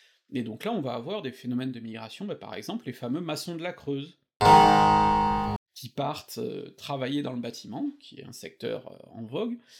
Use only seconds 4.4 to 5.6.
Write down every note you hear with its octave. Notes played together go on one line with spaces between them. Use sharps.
G#2 D#3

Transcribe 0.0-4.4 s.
Et donc là on va avoir des phénomènes de migration, bah, par exemple les fameux maçons de la Creuse,